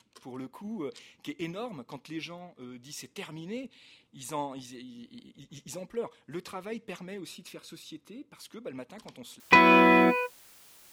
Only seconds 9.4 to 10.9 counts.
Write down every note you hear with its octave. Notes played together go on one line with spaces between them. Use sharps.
F#3 B3 E4 B4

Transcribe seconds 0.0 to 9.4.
pour le coup, euh, qui est énorme. Quand les gens euh, disent c'est terminé, ils en, pleurent. Le travail permet aussi de faire société parce que bah, le matin, quand on se